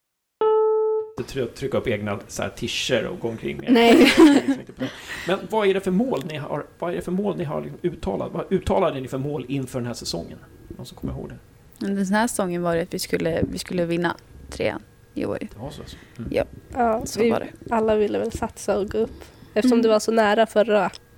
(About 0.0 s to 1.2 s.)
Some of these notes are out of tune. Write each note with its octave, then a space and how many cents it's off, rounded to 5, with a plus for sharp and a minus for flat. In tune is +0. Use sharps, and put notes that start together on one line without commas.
A4 -20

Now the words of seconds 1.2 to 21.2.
inte trycka upp egna så här, tischer och gå omkring med. Nej. Men vad är det för mål ni har, vad är det för mål ni har liksom uttalat? Vad uttalade ni för mål inför den här säsongen? Någon som kommer ihåg det? Den här säsongen var det att vi skulle, vi skulle vinna trean i år. Det var så alltså. Mm. Ja, ja så vi, var det. Alla ville väl satsa och gå upp. Eftersom mm. det var så nära förra